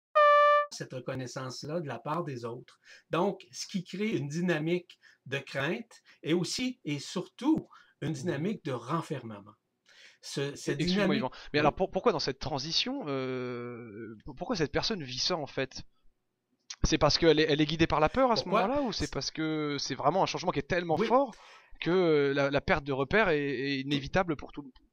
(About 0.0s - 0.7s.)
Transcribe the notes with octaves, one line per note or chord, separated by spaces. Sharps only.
D5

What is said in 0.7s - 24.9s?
cette reconnaissance-là de la part des autres. Donc, ce qui crée une dynamique de crainte et aussi et surtout une dynamique de renfermement. Ce, cette dynamique... Mais alors pourquoi dans cette transition, euh, pourquoi cette personne vit ça en fait? C'est parce qu'elle est, elle est guidée par la peur à ce moment-là ou c'est parce que c'est vraiment un changement qui est tellement fort que la, perte de repère est, inévitable pour toute